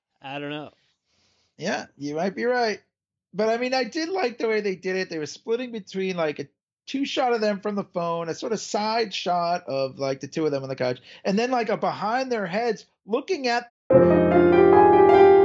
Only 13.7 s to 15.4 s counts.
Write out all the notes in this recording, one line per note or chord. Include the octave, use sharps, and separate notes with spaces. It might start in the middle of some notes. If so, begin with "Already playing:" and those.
F2 C3 F3 G#3 C4 C5
D#4 D#5
F4 F5
G4 G5
G#4 G#5
G4 G5
F5
G4 G5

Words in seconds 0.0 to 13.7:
I don't know. Yeah, you might be right. But I mean, I did like the way they did it. They were splitting between like a two shot of them from the phone, a sort of side shot of like the two of them on the couch, and then like a behind their heads looking at